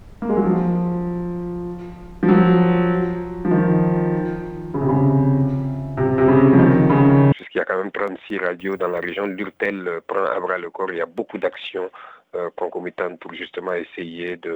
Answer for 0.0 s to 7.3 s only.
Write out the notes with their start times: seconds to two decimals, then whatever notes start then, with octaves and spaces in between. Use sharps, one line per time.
0.22 A#3
0.29 G#3
0.37 F#3
0.44 F3
2.23 F3
2.28 F#3
3.45 F3
3.51 D#3
4.74 C#3
4.81 C3
4.88 C#3
5.97 C3
6.18 C3
6.28 C#3
6.53 F3
6.59 D#3
6.89 C#3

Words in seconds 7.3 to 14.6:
puisqu'il y a quand même 36 radios dans la région. L'URTEL prend à bras le corps. Il y a beaucoup d'actions euh, concomitantes pour justement essayer